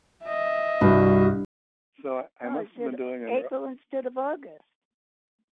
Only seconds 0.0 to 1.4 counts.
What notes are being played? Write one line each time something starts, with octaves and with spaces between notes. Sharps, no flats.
D#5 E5
C2 G2 F#4